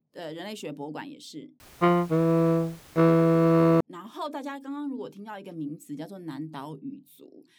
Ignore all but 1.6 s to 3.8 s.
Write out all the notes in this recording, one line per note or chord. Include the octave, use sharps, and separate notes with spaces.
F3
E3
E3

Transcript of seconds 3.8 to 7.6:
然后大家刚刚如果听到一个名词叫做南岛语族，